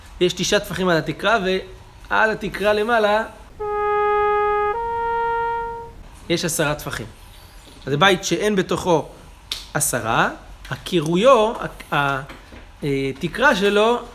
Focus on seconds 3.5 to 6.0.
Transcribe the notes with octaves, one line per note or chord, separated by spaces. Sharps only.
G#4
A#4